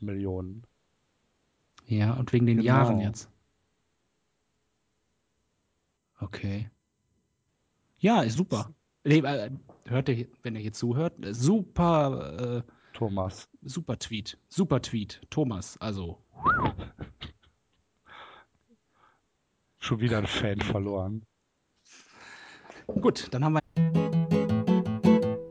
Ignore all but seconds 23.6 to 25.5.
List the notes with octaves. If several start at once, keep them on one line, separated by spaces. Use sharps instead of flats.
E3
G#3 C#4 G#4 B4
E3
G#3 C#4 G#4 B4
A2
F#3 A3 E4 B4
A2
F#3 A3 E4 B4
A2